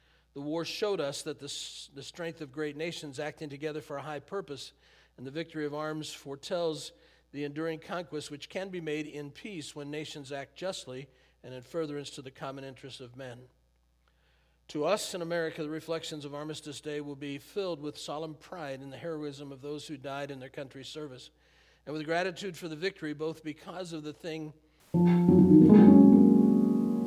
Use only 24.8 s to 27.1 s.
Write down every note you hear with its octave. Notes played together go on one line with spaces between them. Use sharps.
F3
F#3
F#3
D#3
A#3
G#3
F#3
C#4
A#3